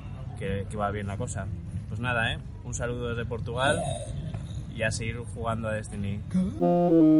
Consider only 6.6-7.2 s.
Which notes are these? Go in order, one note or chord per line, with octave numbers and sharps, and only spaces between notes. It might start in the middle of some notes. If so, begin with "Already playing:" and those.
F3
E3
D#3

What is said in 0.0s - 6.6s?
que, que va bien la cosa. Pues nada, ¿eh? Un saludo desde Portugal y a seguir jugando a Destiny.